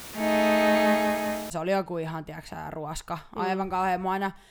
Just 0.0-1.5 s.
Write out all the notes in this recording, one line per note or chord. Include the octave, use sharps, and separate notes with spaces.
A3 D#4 G#4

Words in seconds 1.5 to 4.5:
Se oli joku ihan, tiedätkö, ruoska. Mm. Aivan kauhean. Mä aina